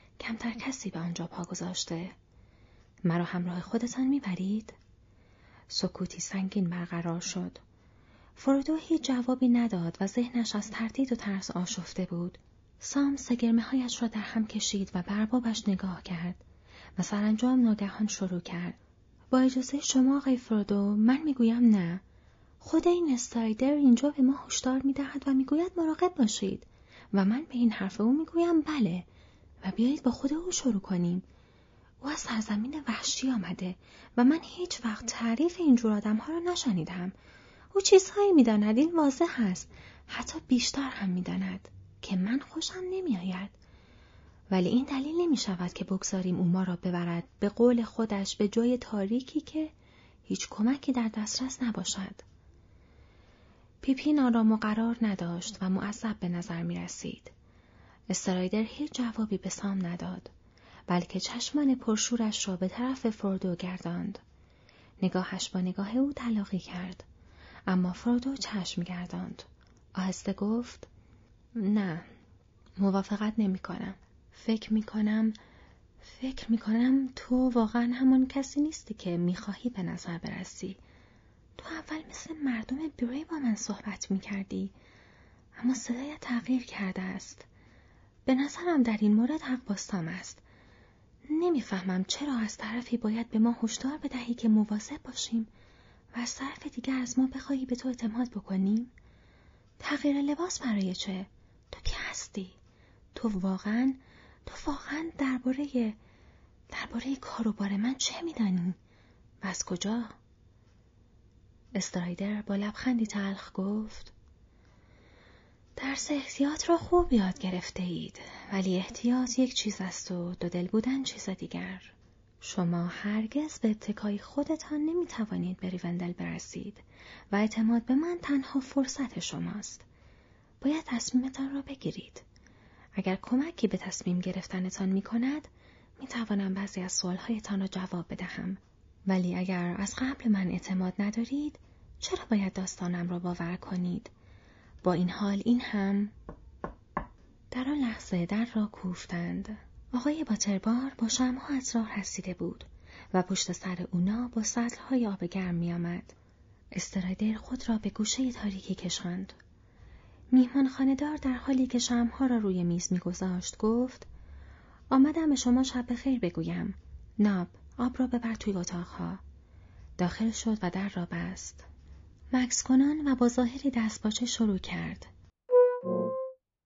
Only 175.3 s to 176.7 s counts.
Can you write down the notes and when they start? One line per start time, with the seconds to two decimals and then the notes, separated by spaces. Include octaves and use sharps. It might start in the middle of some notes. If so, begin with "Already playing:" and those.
175.51 B4
175.84 A#2 F#3 A3 C5